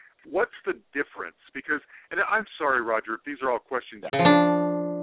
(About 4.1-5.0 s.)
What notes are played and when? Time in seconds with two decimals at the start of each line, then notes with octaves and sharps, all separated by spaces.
4.13 C#3
4.19 F3
4.25 D4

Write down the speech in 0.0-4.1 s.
What's the difference? Because, and I'm sorry, Roger, if these are all questions Yeah.